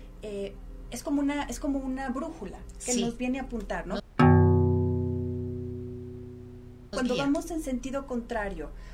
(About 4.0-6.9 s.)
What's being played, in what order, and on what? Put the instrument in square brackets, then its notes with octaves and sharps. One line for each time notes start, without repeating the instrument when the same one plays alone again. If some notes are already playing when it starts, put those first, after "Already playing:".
[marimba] F#2 D#3 [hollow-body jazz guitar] B2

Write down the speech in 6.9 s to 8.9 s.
Cuando vamos en sentido contrario